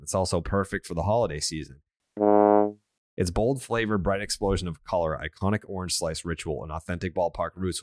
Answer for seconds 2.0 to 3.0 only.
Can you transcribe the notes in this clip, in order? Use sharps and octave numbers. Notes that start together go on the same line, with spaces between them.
G#2